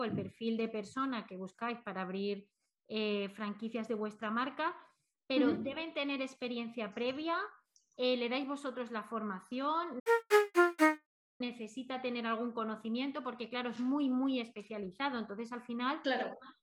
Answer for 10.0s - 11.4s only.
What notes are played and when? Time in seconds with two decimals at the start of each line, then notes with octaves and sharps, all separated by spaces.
10.07 A#4
10.31 G#4
10.55 F4
10.79 D#4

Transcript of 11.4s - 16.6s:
¿Necesita tener algún conocimiento? Porque, claro, es muy, muy especializado. Entonces, al final, claro.